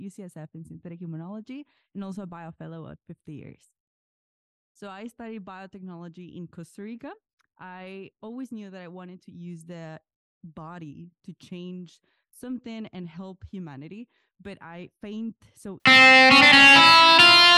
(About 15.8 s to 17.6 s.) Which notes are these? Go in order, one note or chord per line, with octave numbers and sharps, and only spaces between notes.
C4
C#4
D4
C#4
E4
F4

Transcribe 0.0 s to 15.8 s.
UCSF in synthetic immunology and also a biofellow at 50 years. So I studied biotechnology in Costa Rica I always knew that I wanted to use the body to change something and help humanity, but I faint so